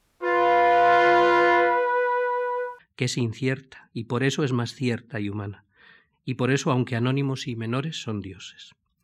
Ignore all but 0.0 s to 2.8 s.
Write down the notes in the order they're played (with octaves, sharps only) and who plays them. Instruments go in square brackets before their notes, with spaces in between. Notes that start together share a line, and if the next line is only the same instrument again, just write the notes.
[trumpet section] F4 [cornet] B4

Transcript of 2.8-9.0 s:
que es incierta y por eso es más cierta y humana. Y por eso, aunque anónimos y menores, son dioses.